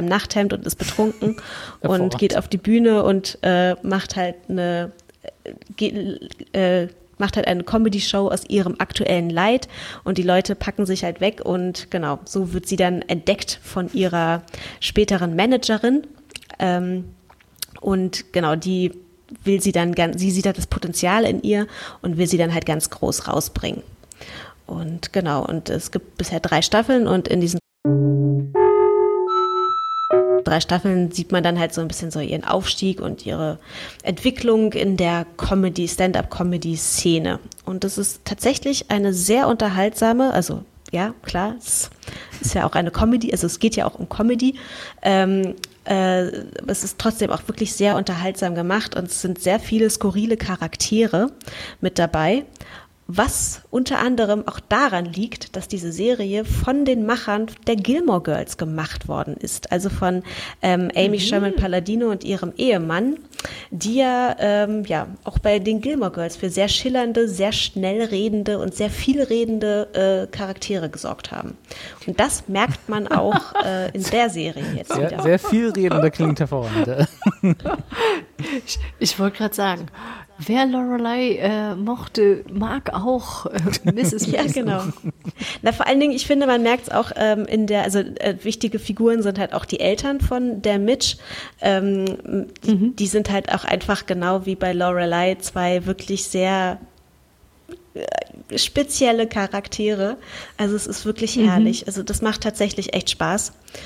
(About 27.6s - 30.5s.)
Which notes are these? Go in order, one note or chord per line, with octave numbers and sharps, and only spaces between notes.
C#3 D4
F#4 G#4 A5
E6
F#4 D#5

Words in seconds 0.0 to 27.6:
im Nachthemd und ist betrunken und geht auf die Bühne und äh, macht halt eine äh, äh, macht halt eine Comedy-Show aus ihrem aktuellen Leid und die Leute packen sich halt weg und genau, so wird sie dann entdeckt von ihrer späteren Managerin. Ähm, und genau, die will sie dann sie sieht halt das Potenzial in ihr und will sie dann halt ganz groß rausbringen. Und genau, und es gibt bisher drei Staffeln und in diesen